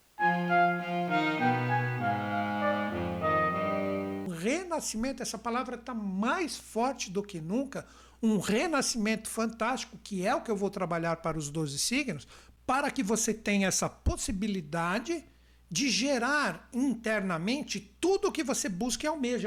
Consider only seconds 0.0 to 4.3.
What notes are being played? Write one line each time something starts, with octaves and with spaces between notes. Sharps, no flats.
F3 F4 G#5
F5
F3 F4
D#3 D#4 F5
B2 B3 G5
G#5
G#2 G#3 F5
F5
D5
F2 F3
D#3 D#5
G2 G3